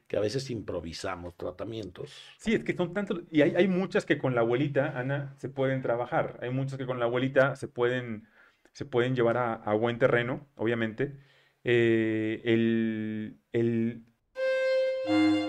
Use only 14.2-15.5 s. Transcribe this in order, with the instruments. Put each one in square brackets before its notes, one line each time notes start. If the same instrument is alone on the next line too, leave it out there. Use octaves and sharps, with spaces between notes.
[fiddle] C5
[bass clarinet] G#2 [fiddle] F5